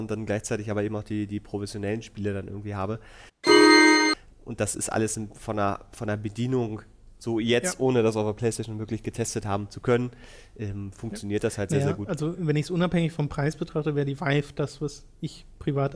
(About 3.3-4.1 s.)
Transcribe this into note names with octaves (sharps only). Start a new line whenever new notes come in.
D#4 F4 G#4 C7 F#7